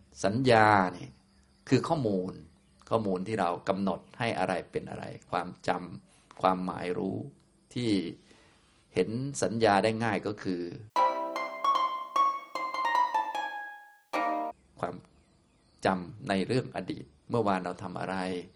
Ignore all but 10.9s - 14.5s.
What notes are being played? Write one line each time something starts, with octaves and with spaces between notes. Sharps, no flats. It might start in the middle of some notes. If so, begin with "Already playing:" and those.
G3 C4 E4 B5
C6
C#6
C6
C#6
C6
C6
A#5
B5
A5
G#5
G3 A#3 D#4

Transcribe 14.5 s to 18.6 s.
ความจำในเรื่องอดีต เมื่อวานเราทำอะไร